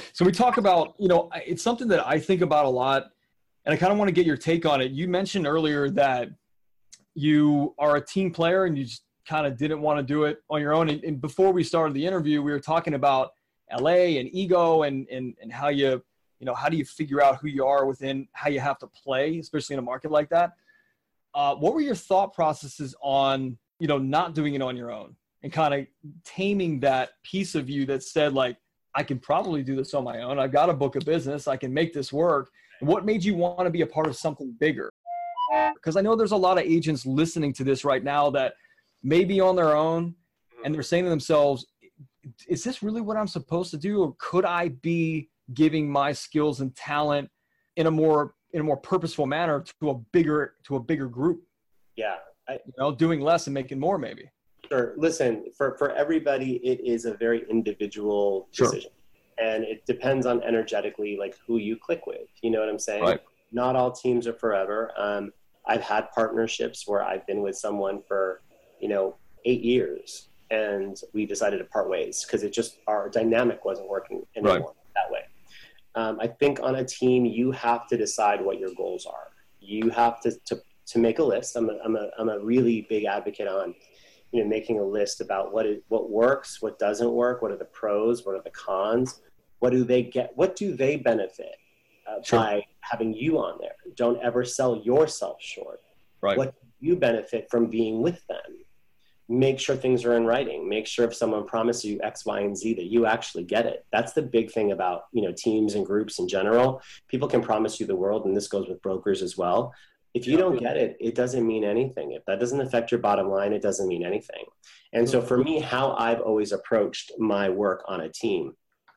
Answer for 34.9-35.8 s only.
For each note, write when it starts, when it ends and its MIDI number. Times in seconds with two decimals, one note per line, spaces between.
35.04 35.32 77
35.33 35.42 83
35.48 35.66 63
35.48 35.66 75
35.48 35.66 78
35.48 35.66 81